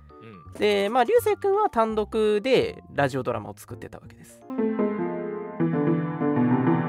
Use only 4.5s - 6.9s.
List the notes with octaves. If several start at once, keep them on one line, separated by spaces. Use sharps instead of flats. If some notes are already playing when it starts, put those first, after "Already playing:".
Already playing: C4
A3
G#3
F3
E3
D3
E3
D3
B2
C3
E3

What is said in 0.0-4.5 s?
うん。でまあ流星君は単独でラジオドラマを作ってたわけです